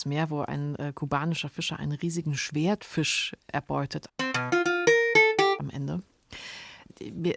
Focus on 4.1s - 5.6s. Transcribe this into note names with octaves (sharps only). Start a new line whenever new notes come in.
C4
B2
F4
F4
A#4
A4
G4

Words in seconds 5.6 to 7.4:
am Ende. Mir